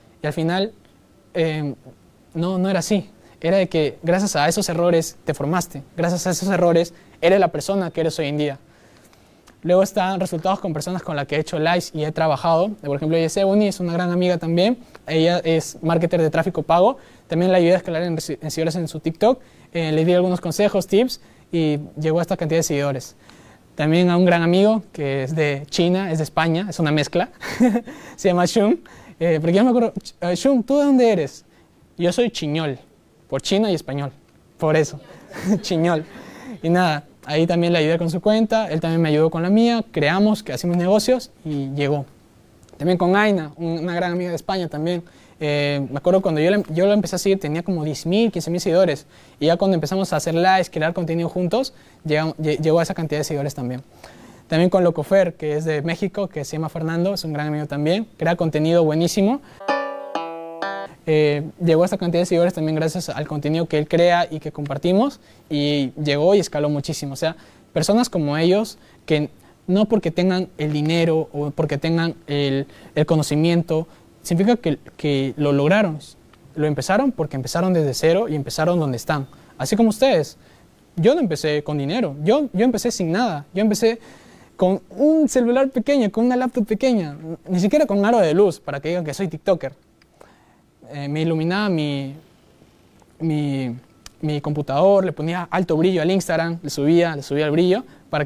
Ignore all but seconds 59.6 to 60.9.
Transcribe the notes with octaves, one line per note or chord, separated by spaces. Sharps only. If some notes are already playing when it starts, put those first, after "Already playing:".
Already playing: G3
C#4 B4 D5
E3
G3